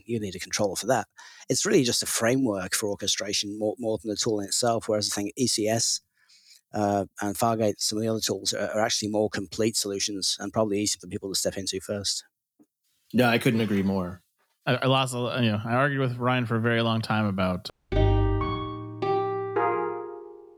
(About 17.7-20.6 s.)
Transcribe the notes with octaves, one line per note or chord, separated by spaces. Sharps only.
G1 G#2 D#4 G4
A2 F3 C#6
G4
F4 G#4 A#4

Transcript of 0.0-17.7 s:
You need a controller for that. It's really just a framework for orchestration more, more than the tool in itself. Whereas I think ECS uh, and Fargate, some of the other tools are, are, actually more complete solutions and probably easier for people to step into first. Yeah, I couldn't agree more. I, I lost, you know, I argued with Ryan for a very long time about